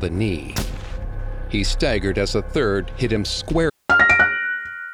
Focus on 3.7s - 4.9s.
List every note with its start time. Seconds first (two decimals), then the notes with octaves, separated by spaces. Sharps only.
3.90 F6
4.00 A#6
4.10 D7
4.19 F#6